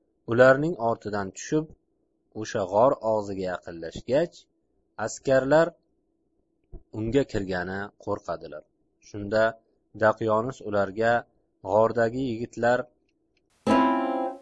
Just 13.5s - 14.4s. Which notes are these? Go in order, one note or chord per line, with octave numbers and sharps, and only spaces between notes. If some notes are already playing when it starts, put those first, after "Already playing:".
C4 C#4 E4 F4